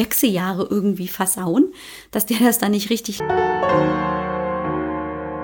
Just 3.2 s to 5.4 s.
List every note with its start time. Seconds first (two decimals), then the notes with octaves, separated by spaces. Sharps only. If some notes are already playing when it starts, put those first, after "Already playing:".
Already playing: D#2 D#3 F#3 A4 A#4
3.29 F#4
3.37 A4
3.63 C#5
3.69 D#2 D#3 F#3 C5
4.64 D#2 D#3 F#3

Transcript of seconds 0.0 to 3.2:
Wechseljahre irgendwie versauen, dass der das dann nicht richtig